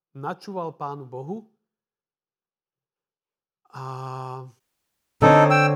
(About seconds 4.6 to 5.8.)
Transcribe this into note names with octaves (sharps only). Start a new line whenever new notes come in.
D3 C4 D#4 A4 C#5
G5 E6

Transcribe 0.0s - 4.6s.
načúval Pánu Bohu a,